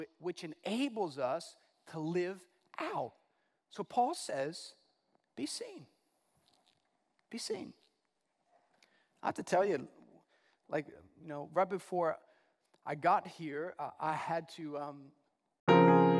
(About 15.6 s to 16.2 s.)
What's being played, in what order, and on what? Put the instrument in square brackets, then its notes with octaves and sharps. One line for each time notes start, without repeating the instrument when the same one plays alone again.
[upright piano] C#3 F3 C4 [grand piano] A#4
[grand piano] G#4